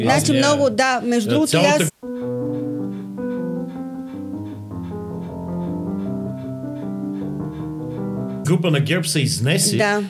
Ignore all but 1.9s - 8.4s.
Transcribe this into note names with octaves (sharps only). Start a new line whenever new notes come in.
B3
B2
D3
D3
G3
G3
B3
F3
C4
C4
C4
G2
G#2
G#2
F2
G#3
F1
F1
F3
G2
G3
C3
C3
C3
D4
G3
D3
D2
D#2
D#2
B2
G3
C3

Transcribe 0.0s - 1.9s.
Значи много, да, между другото Цялата аз...